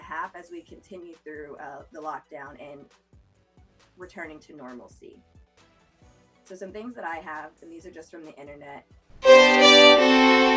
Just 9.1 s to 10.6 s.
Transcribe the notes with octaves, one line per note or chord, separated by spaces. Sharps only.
B3 D4 G4 C5
D5
C4 F#4 A4